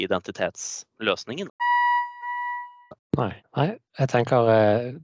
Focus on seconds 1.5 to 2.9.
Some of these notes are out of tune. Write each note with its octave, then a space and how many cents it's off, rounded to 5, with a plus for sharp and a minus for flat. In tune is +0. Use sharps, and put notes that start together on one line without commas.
B5 -30
B5 -25